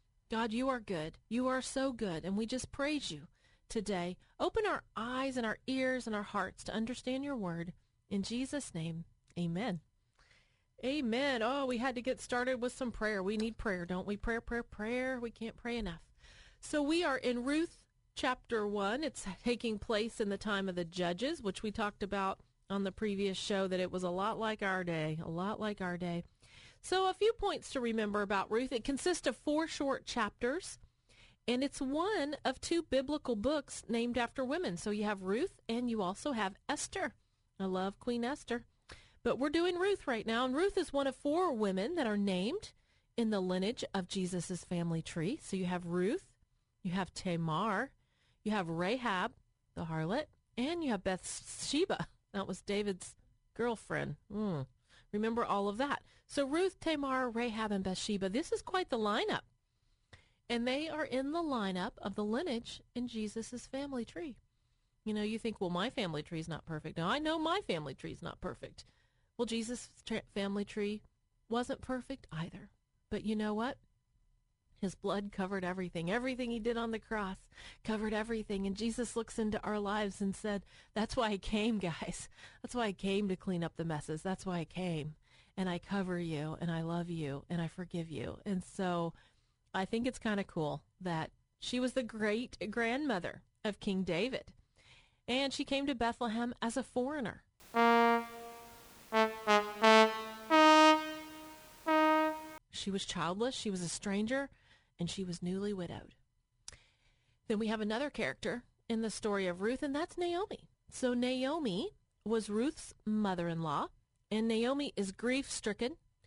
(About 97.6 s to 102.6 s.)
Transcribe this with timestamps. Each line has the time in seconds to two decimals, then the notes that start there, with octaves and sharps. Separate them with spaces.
97.76 A#3
99.13 A3
99.47 G#3
99.82 A3
100.51 D#4
101.87 D#4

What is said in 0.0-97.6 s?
God, you are good. You are so good. And we just praise you today. Open our eyes and our ears and our hearts to understand your word. In Jesus' name, amen. Amen. Oh, we had to get started with some prayer. We need prayer, don't we? Prayer, prayer, prayer. We can't pray enough. So we are in Ruth chapter 1. It's taking place in the time of the judges, which we talked about on the previous show that it was a lot like our day, a lot like our day. So a few points to remember about Ruth. It consists of four short chapters, and it's one of two biblical books named after women. So you have Ruth and you also have Esther. I love Queen Esther. But we're doing Ruth right now, and Ruth is one of four women that are named in the lineage of Jesus' family tree. So you have Ruth, you have Tamar, you have Rahab, the harlot, And you have Bathsheba. That was David's girlfriend. Mm. Remember all of that. So Ruth, Tamar, Rahab, and Bathsheba. This is quite the lineup. And they are in the lineup of the lineage in Jesus' family tree. You know, you think, well, my family tree is not perfect. Now, I know my family tree is not perfect. Well, Jesus' tra- family tree wasn't perfect either. But you know what? His blood covered everything. Everything he did on the cross covered everything. And Jesus looks into our lives and said, That's why I came, guys. That's why I came to clean up the messes. That's why I came. And I cover you and I love you and I forgive you. And so I think it's kind of cool that she was the great grandmother of King David. And she came to Bethlehem as a foreigner.